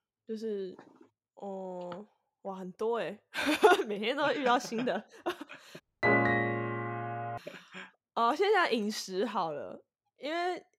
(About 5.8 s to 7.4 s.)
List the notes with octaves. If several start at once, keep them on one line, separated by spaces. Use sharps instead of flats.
A#2 G#3 C#4 B6
A#6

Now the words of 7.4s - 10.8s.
哦，现在饮食好了，因为